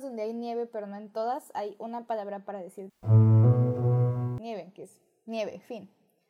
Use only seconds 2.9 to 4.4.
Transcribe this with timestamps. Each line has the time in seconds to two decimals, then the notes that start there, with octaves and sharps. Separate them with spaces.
3.05 A2
3.44 B2
3.81 B2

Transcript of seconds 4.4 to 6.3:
nieve, que es nieve, fin.